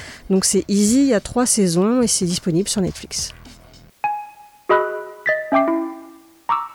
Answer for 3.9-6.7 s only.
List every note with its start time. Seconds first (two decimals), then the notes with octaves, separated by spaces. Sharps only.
4.04 G#5
4.69 F#4 G#4 D#5 B5 E6 F#6
5.26 D#5 A6 B6
5.52 C#4 E5 G5 D6 C7
5.68 E4
6.49 A#5 C#6 D6 E6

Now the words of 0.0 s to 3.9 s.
Donc c'est Easy, il y a trois saisons et c'est disponible sur Netflix.